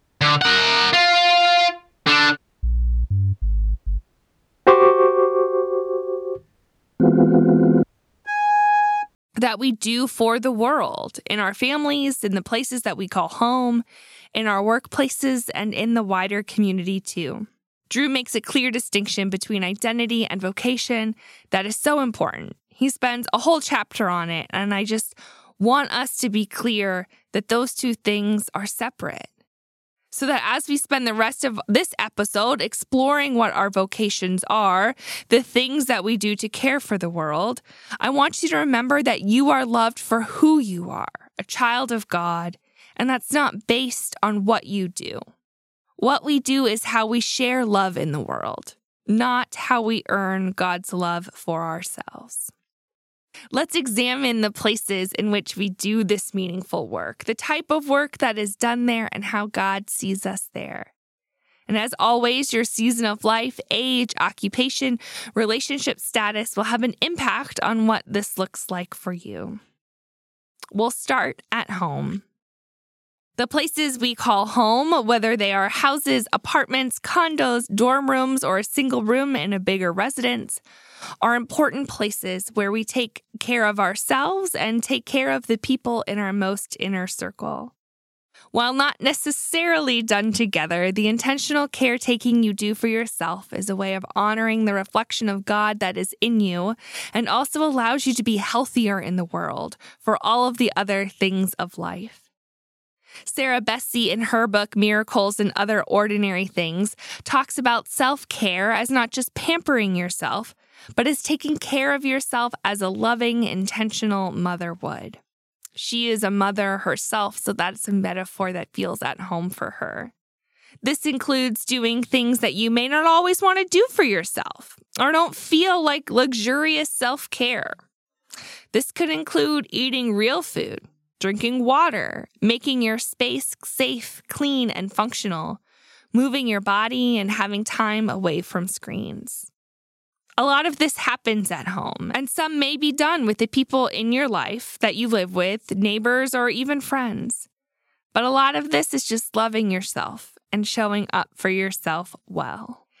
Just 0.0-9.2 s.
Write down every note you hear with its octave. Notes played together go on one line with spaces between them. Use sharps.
D3
A#4 F#5
F4
D3 D4
A#1
G2
G#1
G1
F#4 G4 C5 C#6 D6
E3 G#3 B3 C4 F4 F#4
G#5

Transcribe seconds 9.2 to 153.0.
that we do for the world in our families, in the places that we call home, in our workplaces, and in the wider community too. Drew makes a clear distinction between identity and vocation that is so important. He spends a whole chapter on it, and I just want us to be clear that those two things are separate. So that as we spend the rest of this episode exploring what our vocations are, the things that we do to care for the world, I want you to remember that you are loved for who you are, a child of God, and that's not based on what you do. What we do is how we share love in the world, not how we earn God's love for ourselves. Let's examine the places in which we do this meaningful work, the type of work that is done there, and how God sees us there. And as always, your season of life, age, occupation, relationship status will have an impact on what this looks like for you. We'll start at home. The places we call home, whether they are houses, apartments, condos, dorm rooms, or a single room in a bigger residence, are important places where we take care of ourselves and take care of the people in our most inner circle. While not necessarily done together, the intentional caretaking you do for yourself is a way of honoring the reflection of God that is in you and also allows you to be healthier in the world for all of the other things of life. Sarah Bessey, in her book Miracles and Other Ordinary Things, talks about self care as not just pampering yourself, but as taking care of yourself as a loving, intentional mother would. She is a mother herself, so that's a metaphor that feels at home for her. This includes doing things that you may not always want to do for yourself or don't feel like luxurious self care. This could include eating real food, drinking water, making your space safe, clean, and functional, moving your body, and having time away from screens. A lot of this happens at home, and some may be done with the people in your life that you live with, neighbors, or even friends. But a lot of this is just loving yourself and showing up for yourself well.